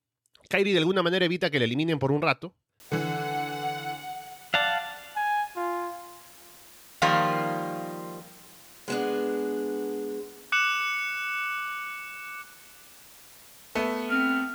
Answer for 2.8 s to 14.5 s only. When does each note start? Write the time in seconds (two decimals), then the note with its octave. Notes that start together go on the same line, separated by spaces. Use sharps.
2.92 D3 E3 F#5
4.54 D5 F5 F#5 A5
5.16 G#5
5.56 F4
7.02 D#3 F3 G3 A#3 F4
8.88 G#3 B3 D4
10.52 D6 F#6 C#7 E7 F#7
13.75 A3 B3
14.10 C4 F6